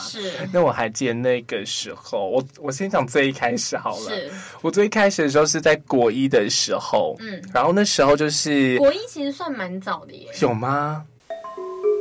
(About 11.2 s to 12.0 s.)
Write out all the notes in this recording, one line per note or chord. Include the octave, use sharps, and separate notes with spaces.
E5
C6
F#4
G#4